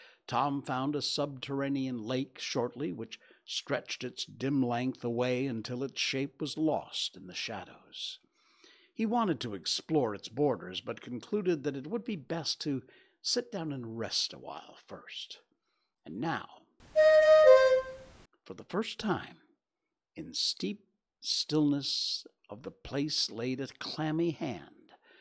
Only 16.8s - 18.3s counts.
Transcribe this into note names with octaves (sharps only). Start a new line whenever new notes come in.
D#5
D#5
C5